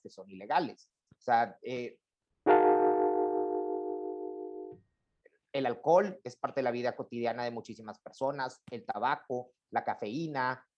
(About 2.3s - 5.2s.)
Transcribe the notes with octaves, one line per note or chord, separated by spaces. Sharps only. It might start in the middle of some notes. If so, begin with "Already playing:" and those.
D#4 F#4 G#4 A#4 F5 A5